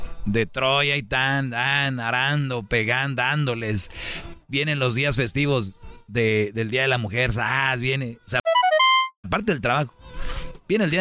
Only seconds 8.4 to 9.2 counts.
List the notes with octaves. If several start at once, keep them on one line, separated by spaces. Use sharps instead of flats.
E5
B5
F#5
D#5
C6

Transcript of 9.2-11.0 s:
aparte del trabajo, viene el Día